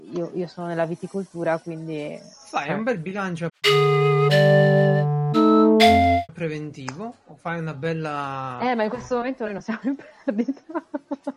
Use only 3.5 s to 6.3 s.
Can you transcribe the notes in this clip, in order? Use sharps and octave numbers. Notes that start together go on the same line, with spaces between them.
D3 G#4
G3 D5
A3 D#4 E6
F2 F5